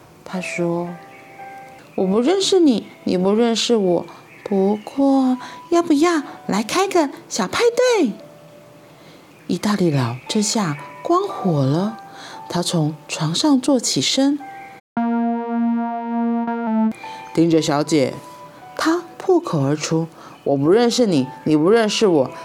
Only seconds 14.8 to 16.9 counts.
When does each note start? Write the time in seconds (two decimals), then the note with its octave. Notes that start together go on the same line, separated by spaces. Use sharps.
14.97 A#3
16.47 A#3
16.67 A3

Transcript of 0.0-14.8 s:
他说：“我不认识你，你不认识我。不过，要不要来开个小派对？”意大利佬这下光火了，他从床上坐起身，